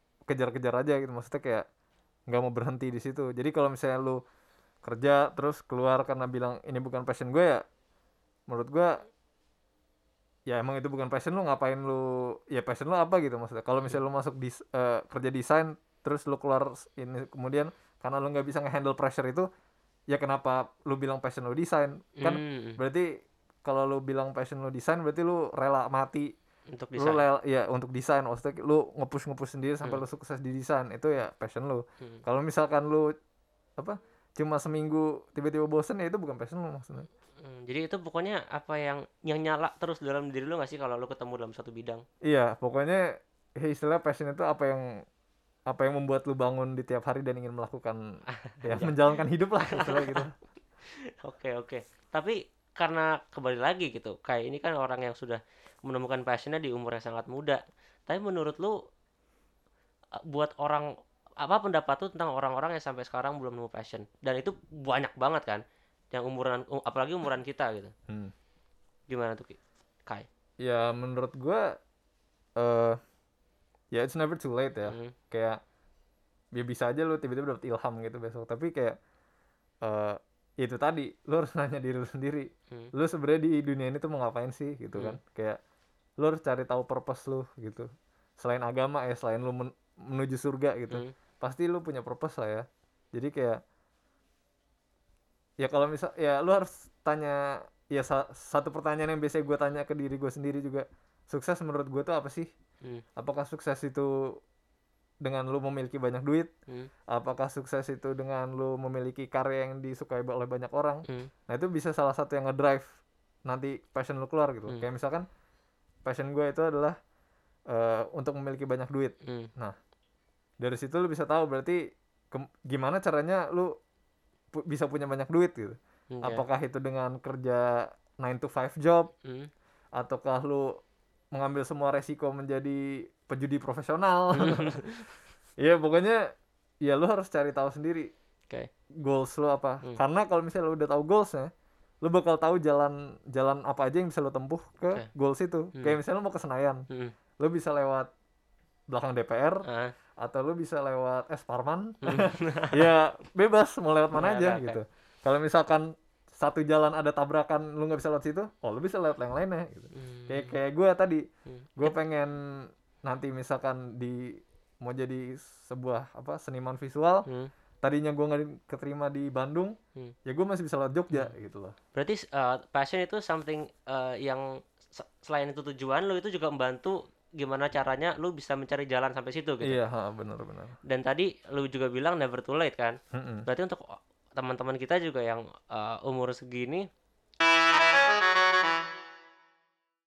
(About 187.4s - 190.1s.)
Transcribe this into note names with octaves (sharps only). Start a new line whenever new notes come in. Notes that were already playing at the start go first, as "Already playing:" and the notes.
Already playing: E3 E4
D#4
E3 E4
C#4
G#3
F#3
F#3
F#3
E3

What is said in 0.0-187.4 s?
kejar-kejar aja gitu. Maksudnya kayak nggak mau berhenti di situ. Jadi kalau misalnya lu kerja terus keluar karena bilang ini bukan passion gue ya menurut gua ya emang itu bukan passion lu ngapain lu ya passion lu apa gitu maksudnya. Kalau misalnya lu masuk di kerja desain terus lu keluar ini kemudian karena lu nggak bisa ngehandle pressure itu ya kenapa lu bilang passion lu desain? Kan Hmm. berarti kalau lu bilang passion lu desain berarti lu rela mati. Untuk lu desain. rela ya untuk desain. Maksudnya lu ngepush ngepush sendiri sampai lu sukses di desain itu ya passion lu. Hmm. kalau misalkan lu apa cuma seminggu tiba-tiba bosen ya itu bukan passion lu maksudnya. Hmm, jadi itu pokoknya apa yang yang nyala terus dalam diri lu nggak sih kalau lu ketemu dalam satu bidang? Iya, pokoknya ya istilah passion itu apa yang apa yang membuat lu bangun di tiap hari dan ingin melakukan ya menjalankan hidup lah istilah gitu. Oke oke. Tapi karena kembali lagi gitu, kayak ini kan orang yang sudah menemukan passionnya di umur yang sangat muda. Tapi menurut lu eh, buat orang apa pendapat lu tentang orang-orang yang sampai sekarang belum nemu passion? Dan itu banyak banget kan, yang umuran um- apalagi umuran kita gitu. Hmm. Gimana tuh? Kai? Ya menurut gua eh ya it's never too late ya. Hmm. Kayak ya bisa aja lu tiba-tiba dapet ilham gitu besok, tapi kayak eh itu tadi lu harus nanya diri lu sendiri. Hmm. Lu sebenarnya di dunia ini tuh mau ngapain sih gitu kan? Kayak lu harus cari tahu purpose lu gitu. Selain agama ya, selain lu men- menuju surga gitu. Hmm. pasti lu punya purpose lah ya jadi kayak ya kalau misal ya lu harus tanya ya sa- satu pertanyaan yang biasa gue tanya ke diri gue sendiri juga sukses menurut gue tuh apa sih Hmm. apakah sukses itu dengan lu memiliki banyak duit Hmm. apakah sukses itu dengan lu memiliki karya yang disukai oleh banyak orang Hmm. nah itu bisa salah satu yang ngedrive nanti passion lu keluar gitu kayak misalkan passion gue itu adalah eh, untuk memiliki banyak duit Hmm. Nah, dari situ lu bisa tahu berarti gimana caranya lu pu- bisa punya banyak duit gitu. Oke. Apakah itu dengan kerja 9 to 5 job Hmm. ataukah lu mengambil semua resiko menjadi pejudi profesional? Iya, pokoknya ya lu harus cari tahu sendiri Oke. goals lu apa. Karena kalau misalnya lu udah tahu goalsnya, lu bakal tahu jalan jalan apa aja yang bisa lu tempuh ke Oke. goals itu. Kayak misalnya lu mau ke Senayan, Hmm. lu bisa lewat belakang DPR, Ah. atau lu bisa lewat es Parman ya bebas mau lewat mana Ya, aja oke, gitu kalau misalkan satu jalan ada tabrakan lu nggak bisa lewat situ oh lu bisa lewat yang lainnya gitu Hmm. kayak kayak gue tadi Hmm. gue pengen nanti misalkan di mau jadi sebuah apa seniman visual Hmm. tadinya gue nggak keterima di Bandung Hmm. ya gue masih bisa lewat Jogja gitu loh Berarti uh, passion itu something uh, yang se- selain itu tujuan lo itu juga membantu gimana caranya lu bisa mencari jalan sampai situ gitu iya benar benar dan tadi lu juga bilang never too late kan Mm-mm. berarti untuk teman-teman kita juga yang uh, umur segini